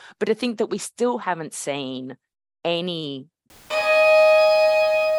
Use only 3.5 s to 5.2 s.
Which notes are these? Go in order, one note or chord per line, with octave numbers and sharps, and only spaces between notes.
D#5 G#5